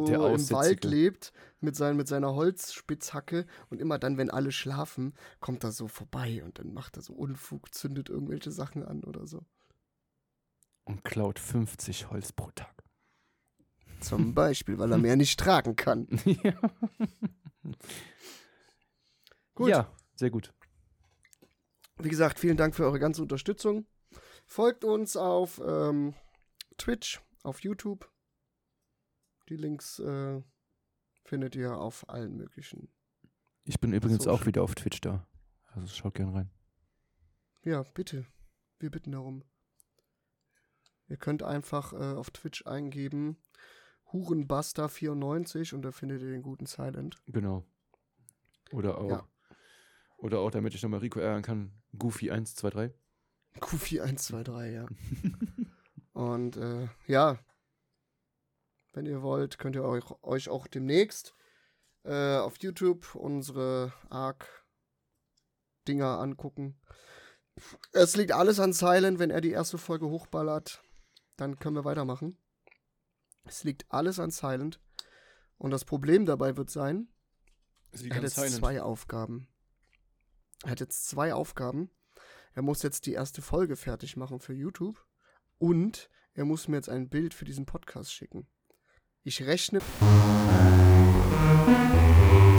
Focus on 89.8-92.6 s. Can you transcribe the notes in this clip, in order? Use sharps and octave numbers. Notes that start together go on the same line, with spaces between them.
G#2
F#2
F#1
D#3
B3
E2
G2